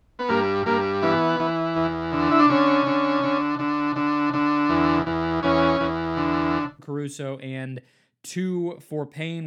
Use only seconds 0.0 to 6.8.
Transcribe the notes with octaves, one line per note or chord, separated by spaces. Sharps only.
B3
G2 A#3
G2 A#3
E3 B3
E3
E2
D3
E4
D4
D3 C#4
D3
D3
D3
D3
D3
E2
E2
E2 C#4
E2
D3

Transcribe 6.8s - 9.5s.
Caruso, and two for Payne,